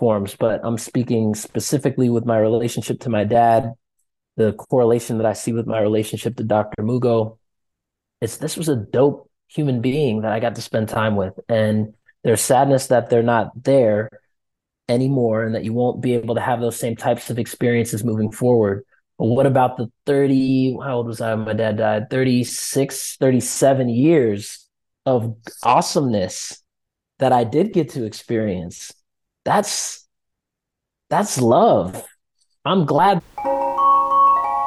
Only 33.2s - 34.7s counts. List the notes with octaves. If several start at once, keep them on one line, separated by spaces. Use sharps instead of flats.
G#5
C#4 F4 C#5 A#5
A#5
C#6
A#5
C#6
A#5
F5
G#5